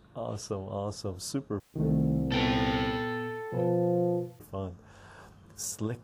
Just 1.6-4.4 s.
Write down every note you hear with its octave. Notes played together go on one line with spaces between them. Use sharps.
C2 D#3 A3
A#2 B3 A4 G5
B2 F3 B4 A5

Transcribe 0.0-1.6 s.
Awesome, awesome, super